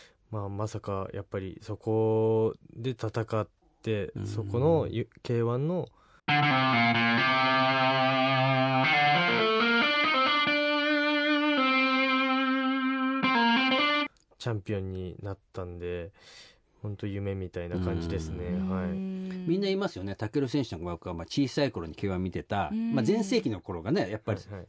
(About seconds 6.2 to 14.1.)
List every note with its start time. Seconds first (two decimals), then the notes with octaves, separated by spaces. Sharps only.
6.29 D3
6.43 D3
6.51 C3
6.73 A#2
6.94 A#2
7.17 C3
8.84 D#3
8.93 D3
9.15 F3
9.28 A#3
9.38 A3
9.60 A#3
9.81 D4
10.04 D#4
10.14 C4
10.26 D4
10.47 D4
11.57 C4
13.24 C4
13.35 A#3
13.56 C4
13.71 C4
13.78 D4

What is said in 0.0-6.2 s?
まあ、まさかやっぱりそこで戦っ てうんそこのゆ K1 の